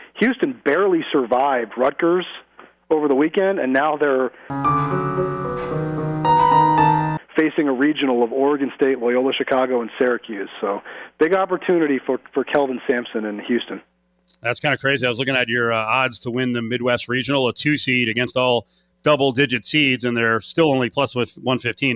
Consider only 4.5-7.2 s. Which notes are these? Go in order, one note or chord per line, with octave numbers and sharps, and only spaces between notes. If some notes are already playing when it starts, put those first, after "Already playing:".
Already playing: C#3
D3 D6
F#3
F#3
B3
D#3
D#3
B3 A#5
B5
D#3 A#5
D#3 A5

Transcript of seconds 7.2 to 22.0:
facing a regional of Oregon State, Loyola Chicago, and Syracuse. So big opportunity for for Kelvin Sampson in Houston. That's kind of crazy. I was looking at your uh, odds to win the Midwest Regional, a two seed against all double digit seeds, and they're still only plus with 115.